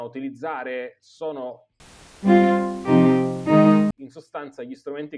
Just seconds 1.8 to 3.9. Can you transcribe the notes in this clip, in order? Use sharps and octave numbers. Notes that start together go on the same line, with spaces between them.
G3 C4 F4
C3 F3 C4 D#4 G4
D#3 G#3 D#4